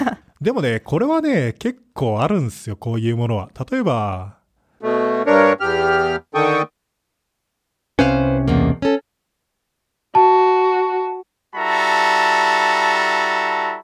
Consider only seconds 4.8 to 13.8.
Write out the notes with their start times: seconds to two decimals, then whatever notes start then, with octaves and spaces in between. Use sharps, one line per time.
4.81 B2 A3
5.26 G2 D4 A#4 C#5
5.60 E2 G4 F6
6.35 D3 D#3 A4 G5 C#6 D#6
7.99 C2 C3 C#4 B4 C5 F5
8.48 E2 B2 A#3
8.82 C#4 A4
10.15 F#4 A5
11.56 G3 E4 F#4 A4 A5 A#5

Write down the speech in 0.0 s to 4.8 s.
でもね、これはね、結構あるんですよ、こういうものは。例えば、